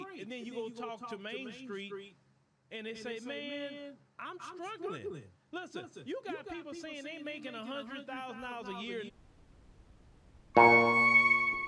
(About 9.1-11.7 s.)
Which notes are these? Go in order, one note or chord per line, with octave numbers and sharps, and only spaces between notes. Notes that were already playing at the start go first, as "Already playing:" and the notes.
A#2 C#6 C#7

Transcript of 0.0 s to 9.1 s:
great. And then you, go, talk, to Main Street, and they, say, man, I'm struggling. struggling. Listen, Listen, you got, you got people, people saying they're making $100,000 a year and